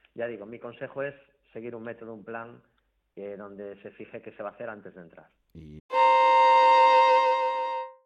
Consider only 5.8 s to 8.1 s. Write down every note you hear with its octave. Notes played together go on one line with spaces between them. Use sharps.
C5 A#5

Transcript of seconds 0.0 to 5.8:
ya digo, mi consejo es seguir un método, un plan eh, donde se fije qué se va a hacer antes de entrar